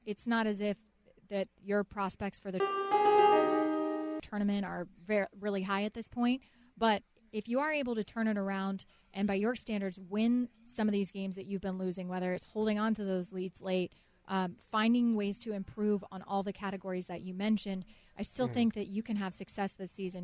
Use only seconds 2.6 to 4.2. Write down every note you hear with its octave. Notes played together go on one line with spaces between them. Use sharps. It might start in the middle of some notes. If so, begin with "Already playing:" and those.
Already playing: G4
G#4
G#4
G4
D#4